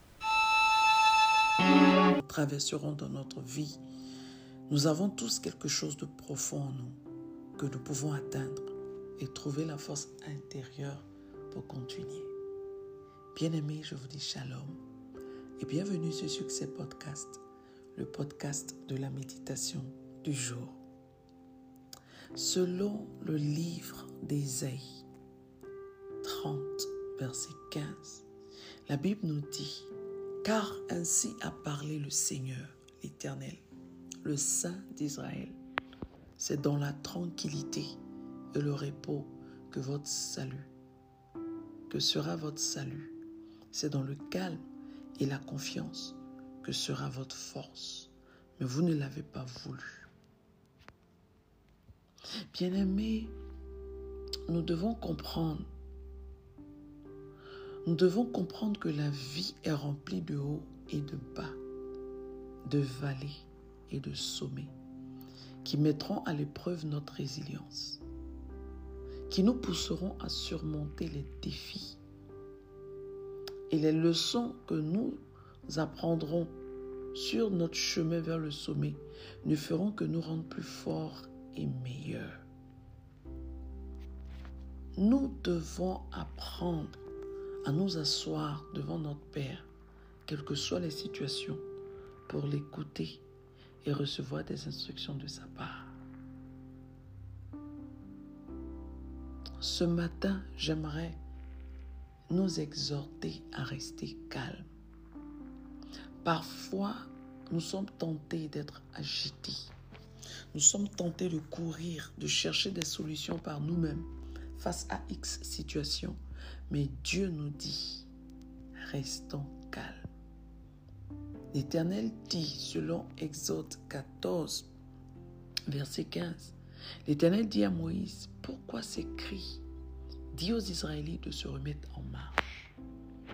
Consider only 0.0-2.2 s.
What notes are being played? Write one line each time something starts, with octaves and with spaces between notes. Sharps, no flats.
A5 E6
F#3 C#4 D4 G#4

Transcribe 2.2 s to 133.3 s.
traverserons dans notre vie, nous avons tous quelque chose de profond en nous que nous pouvons atteindre et trouver la force intérieure pour continuer. Bien-aimés, je vous dis shalom et bienvenue sur Succès Podcast, le podcast de la méditation du jour. Selon le livre d'Ésaïe 30, verset 15, la Bible nous dit, Car ainsi a parlé le Seigneur, l'Éternel, le Saint d'Israël. C'est dans la tranquillité et le repos que votre salut, que sera votre salut. C'est dans le calme et la confiance que sera votre force. Mais vous ne l'avez pas voulu. Bien-aimés, nous devons comprendre. Nous devons comprendre que la vie est remplie de hauts et de bas, de vallées et de sommets, qui mettront à l'épreuve notre résilience, qui nous pousseront à surmonter les défis et les leçons que nous apprendrons sur notre chemin vers le sommet ne feront que nous rendre plus forts et meilleur. Nous devons apprendre à nous asseoir devant notre Père, quelles que soient les situations, pour l'écouter et recevoir des instructions de sa part. Ce matin, j'aimerais nous exhorter à rester calmes. Parfois, nous sommes tentés d'être agités nous sommes tentés de courir, de chercher des solutions par nous-mêmes face à X situation. Mais Dieu nous dit, restons calmes. L'Éternel dit, selon Exode 14, verset 15, l'Éternel dit à Moïse, pourquoi ces cris? Dis aux Israélites de se remettre en marche